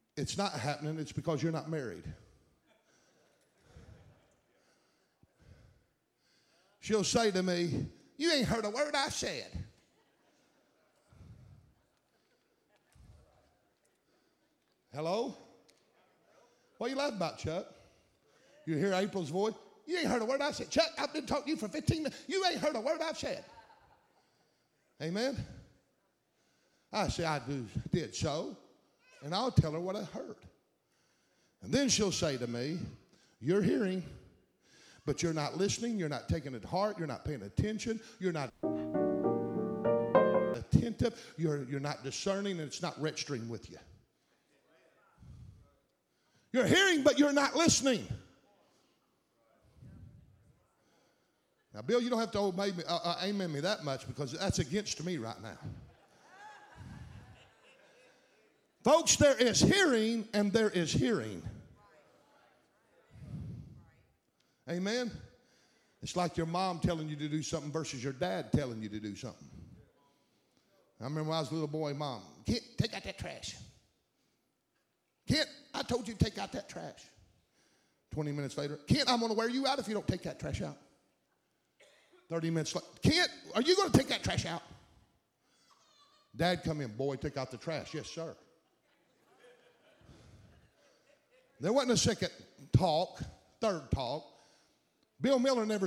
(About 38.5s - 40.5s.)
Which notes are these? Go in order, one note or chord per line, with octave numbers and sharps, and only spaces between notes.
A#2 D#4 G4
F#3 A3 D4 F#4
A#2 G4 A#4
F#3 A3
A#2 A#4 D5
F#3 A3 C5 D#5
C5